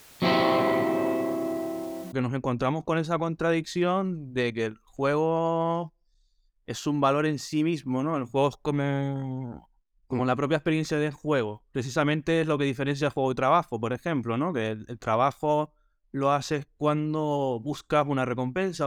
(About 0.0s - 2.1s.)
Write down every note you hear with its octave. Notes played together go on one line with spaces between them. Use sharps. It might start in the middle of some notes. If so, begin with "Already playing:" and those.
F#3 C4 E4 G4 C5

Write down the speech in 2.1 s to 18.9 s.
que nos encontramos con esa contradicción de que el juego es un valor en sí mismo, ¿no? El juego es como como la propia experiencia de juego. Precisamente es lo que diferencia juego y trabajo, por ejemplo, ¿no? Que el, trabajo lo haces cuando buscas una recompensa,